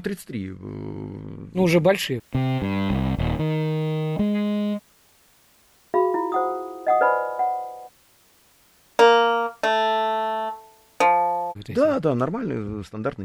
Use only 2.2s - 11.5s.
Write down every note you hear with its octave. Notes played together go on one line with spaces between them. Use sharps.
C3
G2
C2
D#1
D#3
G#3
F#4 G#4 F5 B5
E4 F4
C5 F#5 D#6
D#5 F#5 D#6
B4 C5 D5 G#5 B5
F#5
A#3
A3
F3